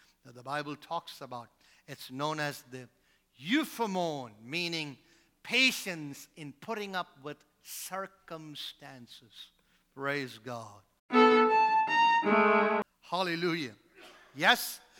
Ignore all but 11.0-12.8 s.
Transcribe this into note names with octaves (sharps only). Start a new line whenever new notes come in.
B3 A4
A5
A#5
G#3 A3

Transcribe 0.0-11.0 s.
that the Bible talks about. It's known as the hupomone, meaning patience in putting up with circumstances. Praise God.